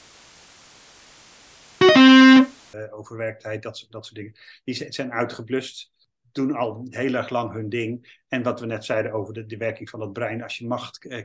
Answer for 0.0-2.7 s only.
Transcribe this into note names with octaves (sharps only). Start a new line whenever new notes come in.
F#4
D#5
C4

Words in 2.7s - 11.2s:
overwerktheid, dat, dat soort dingen. Die zijn uitgeblust, doen al heel erg lang hun ding. En wat we net zeiden over de, werking van het brein, als je macht uh,